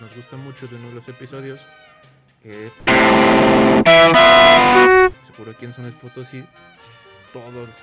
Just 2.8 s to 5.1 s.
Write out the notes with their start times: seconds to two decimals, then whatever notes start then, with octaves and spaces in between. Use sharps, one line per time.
2.88 A2 C3
3.86 E3 E5
4.14 B3 F4 E5
4.74 F#4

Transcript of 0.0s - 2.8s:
nos gusta mucho de uno de los episodios que